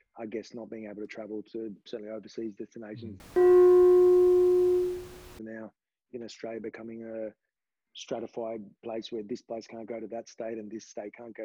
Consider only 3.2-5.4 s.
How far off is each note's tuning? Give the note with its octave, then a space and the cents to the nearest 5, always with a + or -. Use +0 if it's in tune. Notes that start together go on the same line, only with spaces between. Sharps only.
F#4 -45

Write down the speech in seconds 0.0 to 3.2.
I guess not being able to travel to certainly overseas destinations mm.